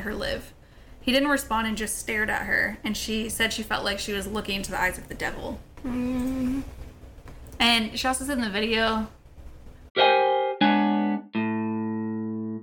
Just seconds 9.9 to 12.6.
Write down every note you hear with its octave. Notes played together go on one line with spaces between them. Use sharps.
G4 A#4 C5 D#5 G5 G#5
G#3 B3 D4 B4 C#5 G#5
A2